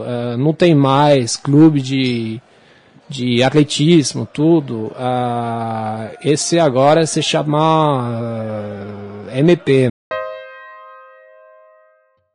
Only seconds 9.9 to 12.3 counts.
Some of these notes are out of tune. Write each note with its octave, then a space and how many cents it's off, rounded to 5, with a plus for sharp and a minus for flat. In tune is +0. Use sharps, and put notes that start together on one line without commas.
C5 +0 D#5 +15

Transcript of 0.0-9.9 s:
uh, não tem mais clube de, de atletismo, tudo. Uh, esse agora se chama uh, eh, MP,